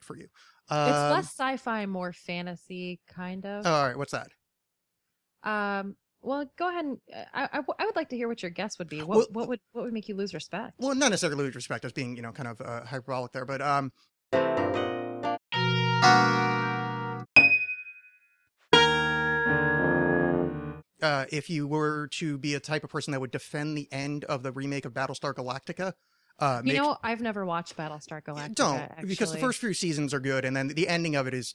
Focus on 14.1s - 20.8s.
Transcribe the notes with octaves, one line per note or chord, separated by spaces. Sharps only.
C3 E3 A3 C4
G2 A#2 A#4
A#2 D#5 F#5
A#3 D4
B2 F3 F#4 A#4
G#3 A#3 B3 D4 F#4
G6
D#7
D#2 A#4 G#6
D#2 D3
F2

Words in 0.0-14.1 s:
for you. It's Um, less sci-fi, more fantasy, kind of. all right, what's that? um, well, go ahead and uh, I, I, w- I would like to hear what your guess would be. What, Well- what would, what would make you lose respect? Well, not necessarily lose respect. I was being, you know, kind of uh, hyperbolic there, but um,